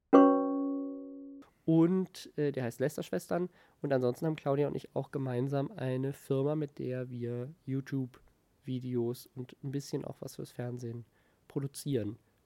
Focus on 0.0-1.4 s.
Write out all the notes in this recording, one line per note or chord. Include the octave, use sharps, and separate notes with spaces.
C#4 F#4 B4 C#5 C#6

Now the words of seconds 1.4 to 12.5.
Und äh, der heißt Lästerschwestern. Und ansonsten haben Claudia und ich auch gemeinsam eine Firma, mit der wir YouTube-Videos und ein bisschen auch was fürs Fernsehen produzieren.